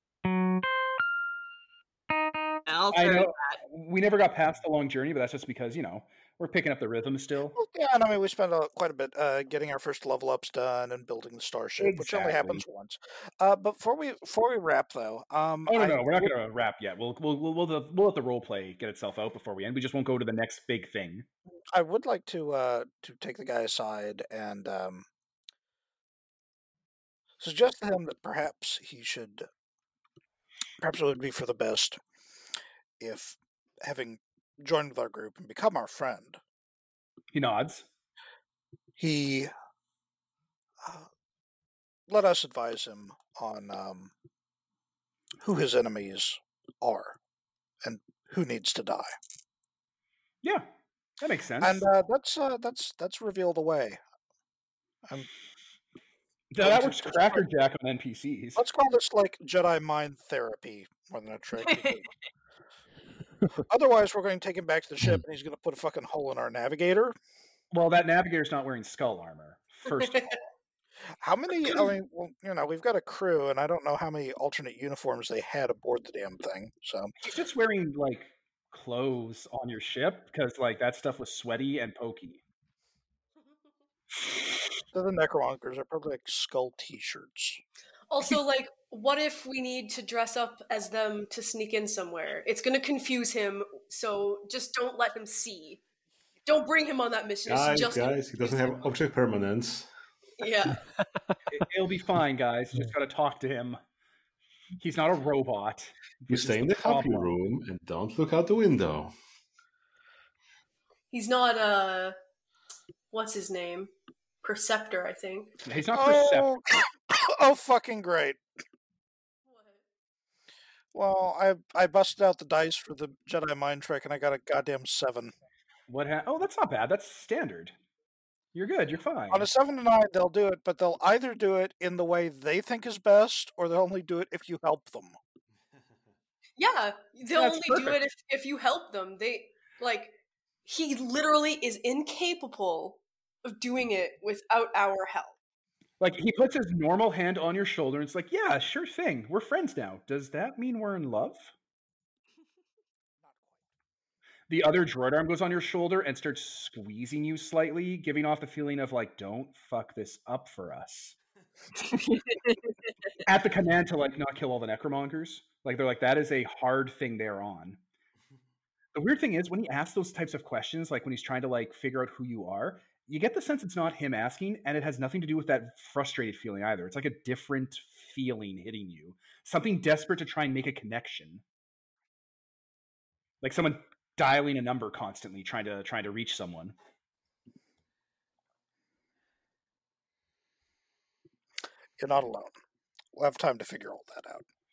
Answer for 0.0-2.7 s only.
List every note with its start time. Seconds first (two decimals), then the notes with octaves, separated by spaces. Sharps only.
0.25 F#3
0.63 C5
1.00 F6
2.10 D#4
2.34 D#4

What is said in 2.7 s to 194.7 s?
Yeah, I'll I throw know we never got past the long journey, but that's just because you know we're picking up the rhythm still. Well, yeah, and I mean, we spent uh, quite a bit uh, getting our first level ups done and building the starship, which only happens once. Uh, before we before we wrap, though, um, Oh no, I no, we're not going to wrap yet. We'll we'll we'll, we'll, we'll let the role play get itself out before we end. We just won't go to the next big thing. I would like to uh, to take the guy aside and um, suggest to him that perhaps he should, perhaps it would be for the best if, having joined with our group and become our friend, He nods. he uh, let us advise him on um, who his enemies are and who needs to die. Yeah, that makes sense. And uh, that's uh, that's that's reveal the way. No, that works crackerjack on NPCs. Let's call this like Jedi mind therapy more than a trick. because Otherwise, we're going to take him back to the ship, and he's going to put a fucking hole in our navigator. Well, that navigator's not wearing skull armor. First of all. How many? I mean, well, you know, we've got a crew, and I don't know how many alternate uniforms they had aboard the damn thing. So, He's just wearing like clothes on your ship because like that stuff was sweaty and pokey. so the Necromongers are probably like skull T-shirts. Also, like, what if we need to dress up as them to sneak in somewhere? It's going to confuse him, so just don't let him see. Don't bring him on that mission. Guys, just guys, he doesn't have object permanence. yeah. It, will be fine, guys. Just got to talk to him. He's not a robot. You stay in the happy room and don't look out the window. He's not uh what's his name? Perceptor, I think. He's not perceptive. Oh, oh, fucking great! Well, I I busted out the dice for the Jedi mind trick, and I got a goddamn seven. What? Ha- oh, that's not bad. That's standard. You're good. You're fine. On a seven to nine, they'll do it, but they'll either do it in the way they think is best, or they'll only do it if you help them. Yeah, they'll That's only do it if, if you help them. They like he literally is incapable of doing it without our help. Like he puts his normal hand on your shoulder and it's like, yeah, sure thing. We're friends now. Does that mean we're in love? The other droid arm goes on your shoulder and starts squeezing you slightly, giving off the feeling of like, don't fuck this up for us. At the command to like not kill all the necromongers. Like they're like, that is a hard thing they're on. The weird thing is when he asks those types of questions, like when he's trying to like figure out who you are, you get the sense it's not him asking, and it has nothing to do with that frustrated feeling either. It's like a different feeling hitting you, something desperate to try and make a connection, like someone dialing a number constantly, trying to trying to reach someone. You're not alone. We'll have time to figure all that out.